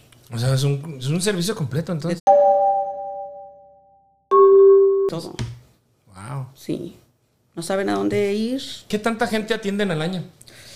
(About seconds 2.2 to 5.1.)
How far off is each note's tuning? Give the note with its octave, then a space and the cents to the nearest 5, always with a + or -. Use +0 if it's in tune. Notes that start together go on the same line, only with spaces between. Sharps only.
D5 -30 G5 +10
G4 +0 C#6 -15